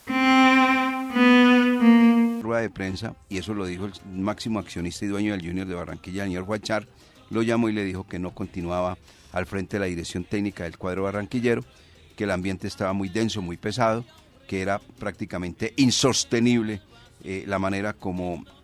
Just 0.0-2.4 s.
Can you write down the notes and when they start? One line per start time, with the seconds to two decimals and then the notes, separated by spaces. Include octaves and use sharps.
0.11 C4
1.13 B3
1.81 A#3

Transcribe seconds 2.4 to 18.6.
rueda de prensa, y eso lo dijo el máximo accionista y dueño del Junior de Barranquilla, el señor Guachar, lo llamó y le dijo que no continuaba al frente de la dirección técnica del cuadro barranquillero, que el ambiente estaba muy denso, muy pesado, que era prácticamente insostenible eh, la manera como